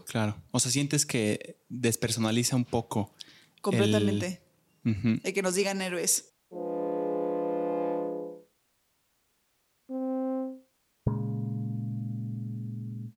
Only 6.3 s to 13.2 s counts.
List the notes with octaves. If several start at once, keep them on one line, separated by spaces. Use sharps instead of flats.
F3 G#3 D4 G#4 B4
C4
A#2 C#3 G#3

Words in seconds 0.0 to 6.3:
Claro. O sea, sientes que despersonaliza un poco. Completamente. El, que nos digan héroes.